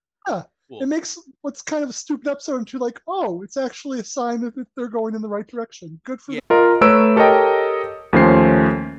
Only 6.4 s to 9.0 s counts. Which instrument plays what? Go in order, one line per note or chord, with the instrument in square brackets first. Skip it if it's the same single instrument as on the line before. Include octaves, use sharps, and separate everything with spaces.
[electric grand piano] F4 A#4 D#5
A3 B4 C#5 A#5 E6 D7
G4 A4 A#4 C#5 D#5 G5
D#2 F3 A3 C#4 C5 C7